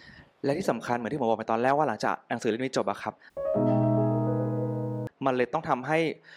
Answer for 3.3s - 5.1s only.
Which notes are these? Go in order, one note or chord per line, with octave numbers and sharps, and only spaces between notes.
C#5
D#5
B2 G#3 D#4 E5
G5
E5
G#4
A#4
B4
B4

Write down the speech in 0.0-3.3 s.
และที่สำคัญเหมือนที่ผมบอกไปตอนแรกว่าหลังจากหนังสือเล่มนี้จบอะครับ